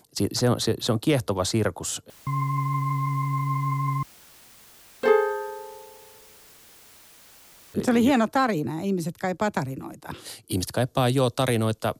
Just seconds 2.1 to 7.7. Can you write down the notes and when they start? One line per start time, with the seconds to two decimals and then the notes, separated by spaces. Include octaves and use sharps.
2.27 C#3 C6
5.03 G#4 A4 C5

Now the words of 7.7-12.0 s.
Se oli hieno tarina. Ihmiset kaipaa tarinoita. Ihmiset kaipaa jo tarinoita.